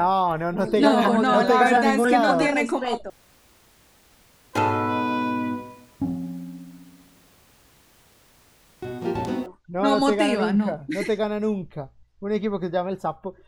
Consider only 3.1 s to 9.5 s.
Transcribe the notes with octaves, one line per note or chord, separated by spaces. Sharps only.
G#2 B2 C#4 G#4 A4 B4
F3 C4 C#4
B2 F#4
F3 A#3 C4 D#4 F4 G4
F2 A#2 C#4 F#4 A5
A3 B3 C4 D#4 F#4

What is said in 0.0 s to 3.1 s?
No, no, no te gana. No, no, la verdad es que no tiene como.